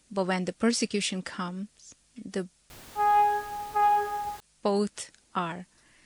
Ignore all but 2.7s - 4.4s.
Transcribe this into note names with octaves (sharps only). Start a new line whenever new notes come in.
G#4
G#4